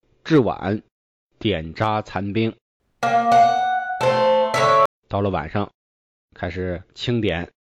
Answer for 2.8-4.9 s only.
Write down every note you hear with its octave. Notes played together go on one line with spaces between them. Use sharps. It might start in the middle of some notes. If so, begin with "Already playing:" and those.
A#3
F#5
A3 C5
D3 C#5 E5